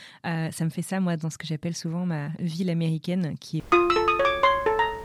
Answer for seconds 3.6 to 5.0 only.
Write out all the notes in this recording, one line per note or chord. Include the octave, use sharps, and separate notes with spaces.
F4 D#6
E6
A4
D#6
C#5
D6
C#5 C6
A4
A#5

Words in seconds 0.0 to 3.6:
Euh, ça me fait ça moi dans ce que j'appelle souvent ma ville américaine, qui